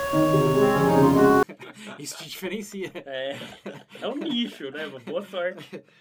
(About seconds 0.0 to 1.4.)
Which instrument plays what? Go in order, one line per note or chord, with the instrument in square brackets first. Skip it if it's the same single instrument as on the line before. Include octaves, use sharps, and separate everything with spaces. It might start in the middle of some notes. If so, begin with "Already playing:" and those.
Already playing: [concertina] C#5
[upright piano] D#3
C3
G#3
[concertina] C4
[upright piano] F1 [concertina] C#4
[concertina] D#4
[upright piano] C#3
[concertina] F4
[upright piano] G#3 [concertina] F#4